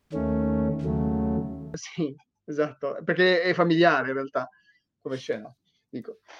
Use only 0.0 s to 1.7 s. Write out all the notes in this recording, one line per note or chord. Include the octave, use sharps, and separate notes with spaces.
D#2 D#3 A3 C#4
D#2 C#3 F#3 A3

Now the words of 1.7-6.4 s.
Sì, esatto, perché è familiare in realtà come scena. Dico.